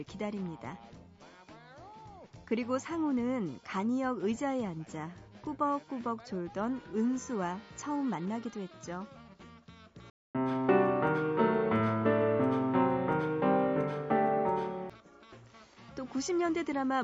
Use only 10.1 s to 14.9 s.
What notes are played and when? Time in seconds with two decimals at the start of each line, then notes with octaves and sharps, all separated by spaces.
10.35 C3
10.68 G3 D4 F#4
11.02 D#3
11.37 F#3 A3
11.71 A2
12.05 A3 D4
12.39 C3
12.74 F#3 C4
13.08 D#3
13.42 G3 C4
13.76 D3
14.10 A3 D4 G4
14.45 F#3